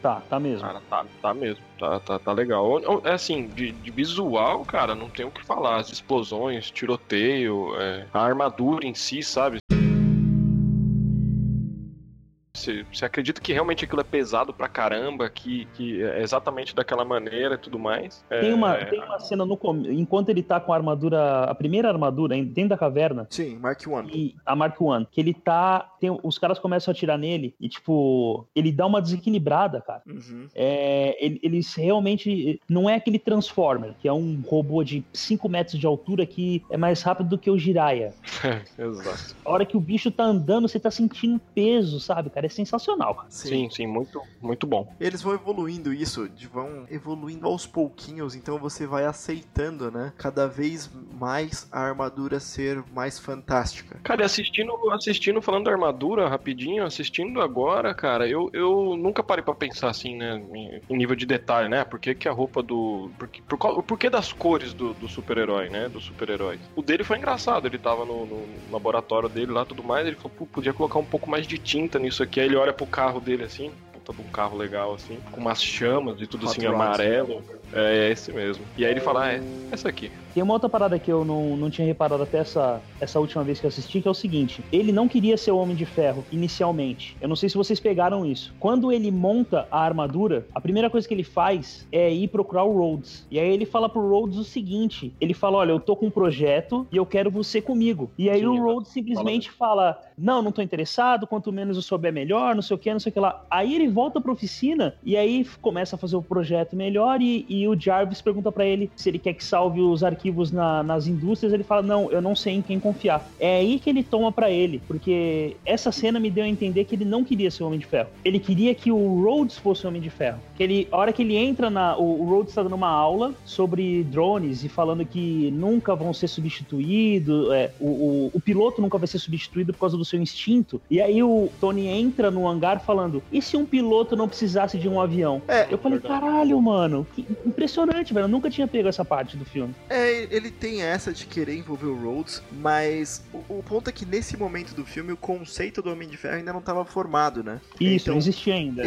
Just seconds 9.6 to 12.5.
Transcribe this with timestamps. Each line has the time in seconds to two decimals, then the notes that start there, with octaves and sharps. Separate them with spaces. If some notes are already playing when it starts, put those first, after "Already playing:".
9.70 B1 D#3 F3 G#3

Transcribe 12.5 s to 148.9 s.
Você acredita que realmente aquilo é pesado pra caramba, que, que é exatamente daquela maneira e tudo mais. É, tem, uma, tem uma cena no enquanto ele tá com a armadura, a primeira armadura dentro da caverna. Sim, Mark One. E a Mark One, que ele tá, tem, os caras começam a atirar nele e tipo, ele dá uma desequilibrada, cara. Uhum. É, ele, eles realmente não é aquele Transformer, que é um robô de 5 metros de altura que é mais rápido do que o Jiraiya. Exato. A hora que o bicho tá andando, você tá sentindo peso, sabe, cara? É sensacional, cara. Sim, sim, sim muito, muito bom. Eles vão evoluindo isso, vão evoluindo aos pouquinhos, então você vai aceitando né? Cada vez mais a armadura ser mais fantástica. Cara, assistindo, assistindo, falando da armadura rapidinho, assistindo agora, cara, eu, eu nunca parei para pensar assim, né? Em, nível de detalhe, né? Por que, que a roupa do. Por, por, por que das cores do, do super-herói, né? Do super-herói. O dele foi engraçado, ele tava no, no laboratório dele lá tudo mais, ele falou, podia colocar um pouco mais de tinta nisso aqui. Aí ele olha pro carro dele assim, puta de um carro legal, assim, com umas chamas e tudo Hot assim, Rods. amarelo. É, é esse mesmo. E aí ele fala, ah, é, essa aqui. Tem uma outra parada que eu não, não tinha reparado até essa, essa última vez que eu assisti, que é o seguinte: ele não queria ser o Homem de Ferro inicialmente. Eu não sei se vocês pegaram isso. Quando ele monta a armadura, a primeira coisa que ele faz é ir procurar o Rhodes. E aí ele fala pro Rhodes o seguinte: ele fala, olha, eu tô com um projeto e eu quero você comigo. E aí Sim, o Rhodes simplesmente fala, fala, não, não tô interessado, quanto menos eu souber melhor, não sei o que, não sei o que lá. Aí ele volta pra oficina e aí começa a fazer o projeto melhor e, e o Jarvis pergunta para ele se ele quer que salve os arquivos na, nas indústrias, ele fala: Não, eu não sei em quem confiar. É aí que ele toma para ele, porque essa cena me deu a entender que ele não queria ser o Homem de Ferro. Ele queria que o Rhodes fosse o Homem de Ferro. Que ele, a hora que ele entra na. O, o Rhodes está dando uma aula sobre drones e falando que nunca vão ser substituídos, é, o, o, o piloto nunca vai ser substituído por causa do seu instinto. E aí o Tony entra no hangar falando: e se um piloto não precisasse de um avião? É, eu falei, caralho, mano, que impressionante, velho. Eu nunca tinha pego essa parte do filme. É, ele tem essa de querer envolver o Rhodes, mas o, o ponto é que nesse momento do filme o conceito do Homem de Ferro ainda não estava formado, né? Isso, Então, não existia ainda.